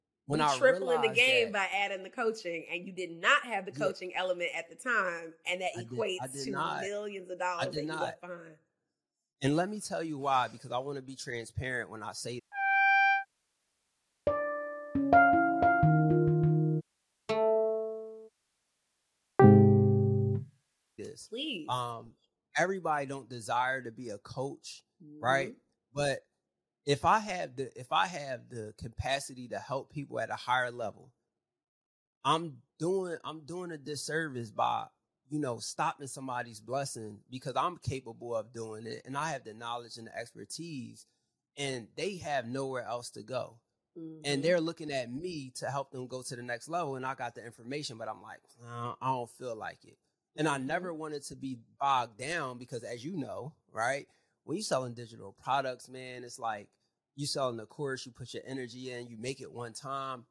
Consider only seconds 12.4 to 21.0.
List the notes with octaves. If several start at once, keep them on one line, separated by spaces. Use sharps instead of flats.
G5
D5
C#4
F5
E4
F5
D#3
F4
D#3
D#3
A3
G#2 C3 G4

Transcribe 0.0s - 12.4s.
when I tripling the game by adding the coaching, and you did not have the coaching yeah, element at the time, and that equates did, I did to not. millions of dollars I did that not. you left behind. And let me tell you why, because I want to be transparent when I say